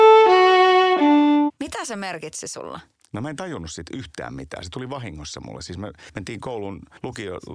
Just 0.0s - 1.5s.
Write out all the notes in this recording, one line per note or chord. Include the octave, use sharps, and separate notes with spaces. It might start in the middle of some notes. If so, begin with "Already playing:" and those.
Already playing: A4
F#4
D4